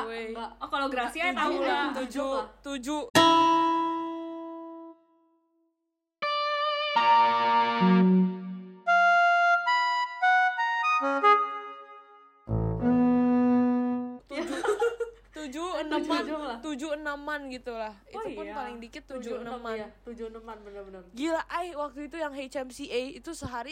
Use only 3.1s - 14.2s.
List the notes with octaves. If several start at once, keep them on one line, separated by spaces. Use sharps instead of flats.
E4 A#5
D5
A#3 D5 A#5
F#3
F5
B5
F#5
A#5
D#6
C#4
G#4
A1
B3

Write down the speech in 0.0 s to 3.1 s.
enggak. oh kalau Gracia tahu lah lah. tujuh